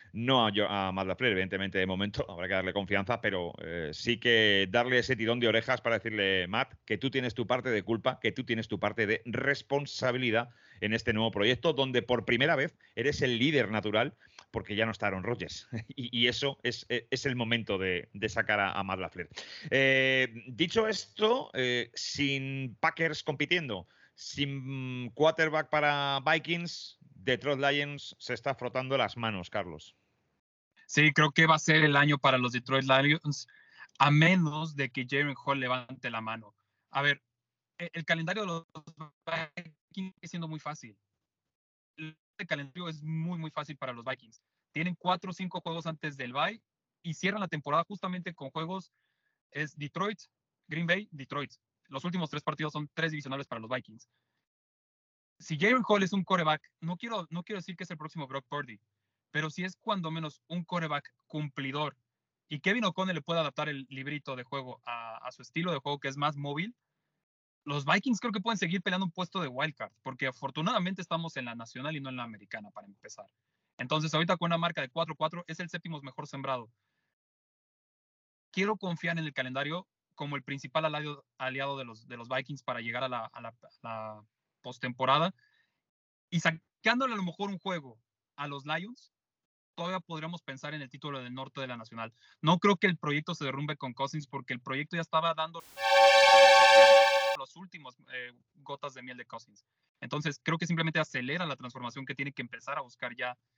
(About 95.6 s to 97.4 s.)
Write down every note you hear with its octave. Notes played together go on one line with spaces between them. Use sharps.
C#5 G5 A5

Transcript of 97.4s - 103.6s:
los últimos eh, gotas de miel de Cousins. Entonces creo que simplemente acelera la transformación que tiene que empezar a buscar ya